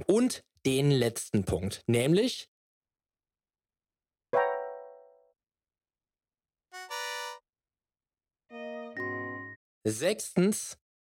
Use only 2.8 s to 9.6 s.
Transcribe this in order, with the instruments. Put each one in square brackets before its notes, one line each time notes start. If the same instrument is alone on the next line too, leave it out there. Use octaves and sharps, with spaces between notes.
[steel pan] B4 C#5 E5 F#5 G5 A#5
[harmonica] F#4
B4 D5 A#5
[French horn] A#3 [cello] D#5
[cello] G#2 [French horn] B2 [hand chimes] C#4 F#4 C6 [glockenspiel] A#6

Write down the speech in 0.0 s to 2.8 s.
Und den letzten Punkt, nämlich